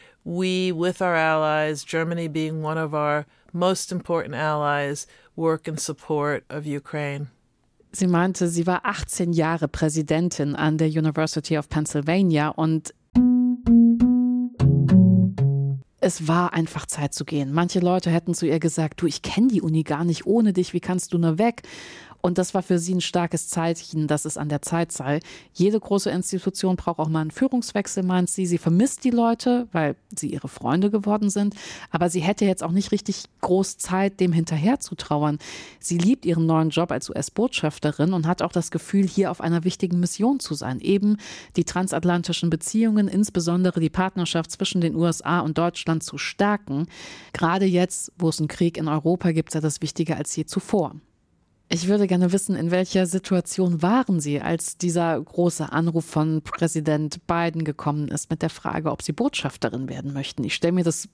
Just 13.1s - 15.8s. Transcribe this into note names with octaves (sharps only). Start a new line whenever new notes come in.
B3
A#3
B3
E2 C#3
A1 F#3
C#3